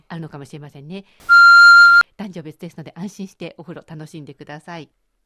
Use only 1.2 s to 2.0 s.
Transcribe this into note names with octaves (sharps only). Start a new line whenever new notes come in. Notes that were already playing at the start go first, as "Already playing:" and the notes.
F6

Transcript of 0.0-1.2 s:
あるのかもしれませんね